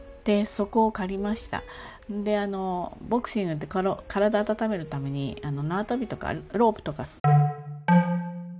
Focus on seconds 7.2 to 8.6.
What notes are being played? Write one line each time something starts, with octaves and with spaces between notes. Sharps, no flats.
D3
F3